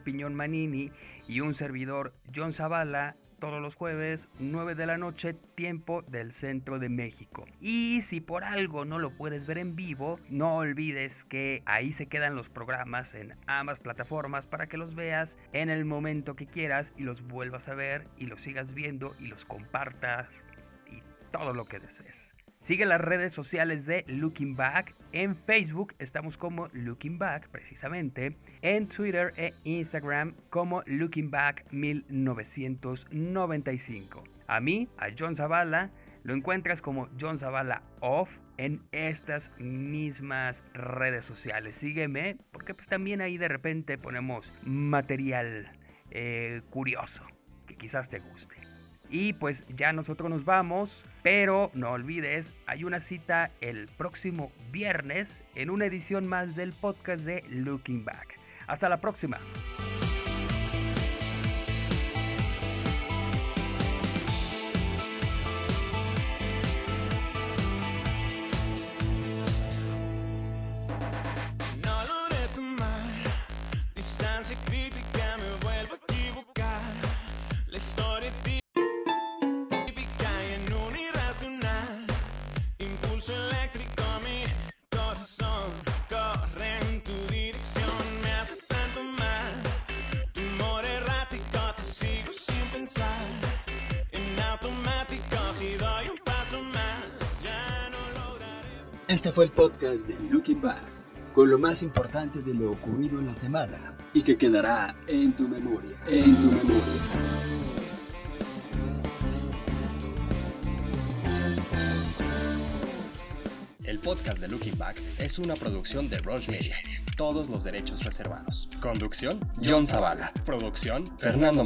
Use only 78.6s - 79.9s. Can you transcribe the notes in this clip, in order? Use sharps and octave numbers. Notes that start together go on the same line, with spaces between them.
F4 A4 A#4
E4 A5
C#4 B4
C2 F2 C4 G#4 C#5 A5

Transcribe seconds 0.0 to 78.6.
Piñón Manini y un servidor John Zavala todos los jueves 9 de la noche tiempo del centro de México. Y si por algo no lo puedes ver en vivo, no olvides que ahí se quedan los programas en ambas plataformas para que los veas en el momento que quieras y los vuelvas a ver y los sigas viendo y los compartas y todo lo que desees. Sigue las redes sociales de Looking Back. En Facebook estamos como Looking Back, precisamente. En Twitter e Instagram como Looking Back 1995. A mí, a John Zavala, lo encuentras como John Zavala Off en estas mismas redes sociales. Sígueme, porque pues también ahí de repente ponemos material eh, curioso que quizás te guste. Y pues ya nosotros nos vamos, pero no olvides, hay una cita el próximo viernes en una edición más del podcast de Looking Back. Hasta la próxima.